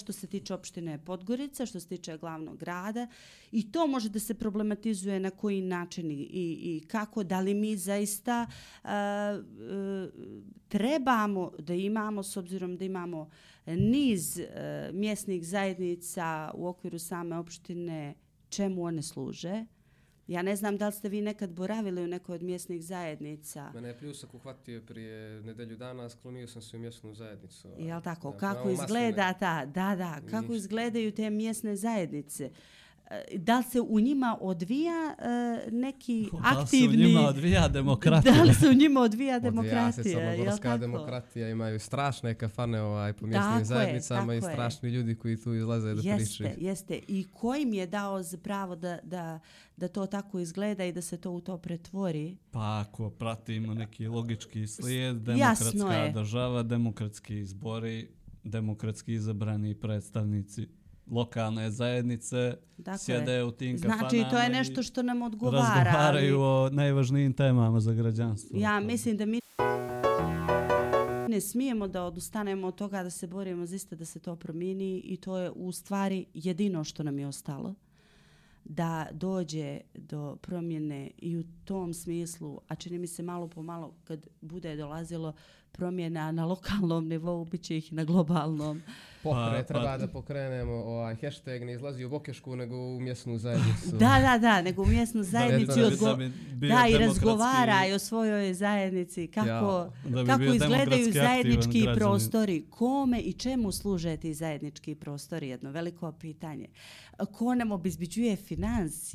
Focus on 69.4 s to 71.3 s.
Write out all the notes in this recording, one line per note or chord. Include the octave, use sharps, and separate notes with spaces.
B2 G#4 B4
B2
A4 C#5
E2
B2 B4 D5
B4 D5
B2
A4 C#5
B2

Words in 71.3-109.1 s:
ne smijemo da odustanemo od toga da se borimo za iste da se to promijeni i to je u stvari jedino što nam je ostalo da dođe do promjene i u tom smislu, a čini mi se malo po malo kad bude dolazilo promjena na lokalnom nivou, bit će ih na globalnom. Pokre, Pa- treba pa- da pokrenemo ovaj hashtag ne izlazi u Bokešku nego u mjesnu zajednicu. Da, da, da, nego u mjesnu zajednici da odgo... da bi da, i razgovaraj o svojoj zajednici, kako, Ja. Da bi kako izgledaju zajednički građanin. prostori, kome i čemu služe ti zajednički prostori, jedno veliko pitanje. Ko nam obizbiđuje financije?